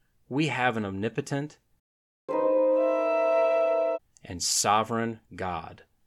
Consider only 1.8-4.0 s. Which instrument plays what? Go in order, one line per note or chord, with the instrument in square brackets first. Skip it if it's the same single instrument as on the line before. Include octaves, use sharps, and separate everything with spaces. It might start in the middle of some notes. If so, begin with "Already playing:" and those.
[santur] D#4 B4 C5
[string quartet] A#4 E5